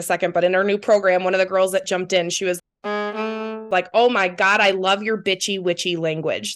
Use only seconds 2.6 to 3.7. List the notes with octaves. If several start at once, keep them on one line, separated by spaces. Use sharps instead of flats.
G#3
A3